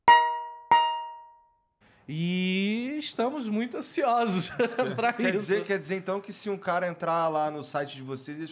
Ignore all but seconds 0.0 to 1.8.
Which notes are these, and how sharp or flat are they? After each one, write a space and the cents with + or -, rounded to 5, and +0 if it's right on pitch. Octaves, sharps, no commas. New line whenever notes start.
A#5 +30
A#5 +15